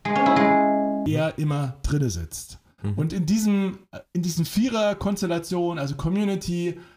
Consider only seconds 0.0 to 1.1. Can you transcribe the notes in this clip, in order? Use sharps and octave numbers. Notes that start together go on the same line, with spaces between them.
G#3
C#4
E4
G#3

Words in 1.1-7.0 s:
er immer drinne sitzt. Mhm. Und in diesem, in diesem Vierer-Konstellation, also Community,